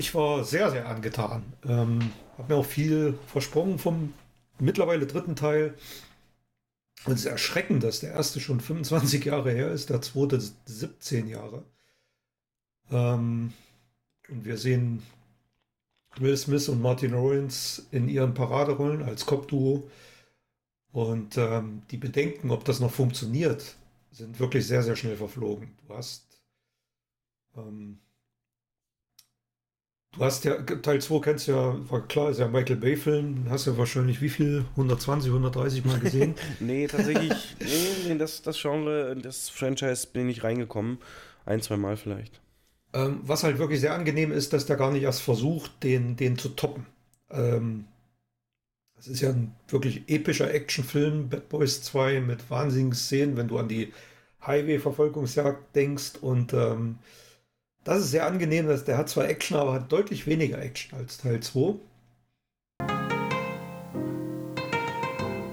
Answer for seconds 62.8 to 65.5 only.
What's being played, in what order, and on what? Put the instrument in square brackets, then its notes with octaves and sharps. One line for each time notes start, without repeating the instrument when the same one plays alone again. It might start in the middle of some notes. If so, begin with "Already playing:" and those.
Already playing: [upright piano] F2 C#3 G#3 C4 [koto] F4
[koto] G#4
A#4
C5
[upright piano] C3 F3 C4 D#4
[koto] C5
A#4
A#4
C5
[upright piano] C2 A#2 G3 [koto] C5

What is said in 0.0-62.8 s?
ich war sehr, sehr angetan. Ähm, hab mir auch viel versprochen vom mittlerweile dritten Teil. Und es ist erschreckend, dass der erste schon 25 Jahre her ist, der zweite 17 Jahre. Ähm, und wir sehen Will Smith und Martin Lawrence in ihren Paraderollen als Cop-Duo. Und ähm, die Bedenken, ob das noch funktioniert, sind wirklich sehr, sehr schnell verflogen. Du hast ähm, Du hast ja, Teil 2 kennst du ja, war klar, ist ja Michael Bay-Film, hast ja wahrscheinlich wie viel? 120, 130 Mal gesehen? nee, tatsächlich, nee, nee, das, das Genre, das Franchise bin ich reingekommen. Ein, zwei Mal vielleicht. Ähm, was halt wirklich sehr angenehm ist, dass der gar nicht erst versucht, den, den zu toppen. Ähm, das ist ja ein wirklich epischer Actionfilm, Bad Boys 2 mit wahnsinnigen Szenen, wenn du an die Highway-Verfolgungsjagd denkst und ähm, das ist sehr angenehm, dass der hat zwar Action, aber hat deutlich weniger Action als Teil 2.